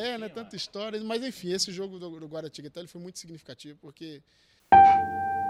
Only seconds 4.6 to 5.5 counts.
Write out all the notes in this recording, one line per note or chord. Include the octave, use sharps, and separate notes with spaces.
G5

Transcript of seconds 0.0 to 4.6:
É, né? assim. Tanta história. Mas enfim, esse jogo do, do Guaratinguetá ele foi muito significativo, porque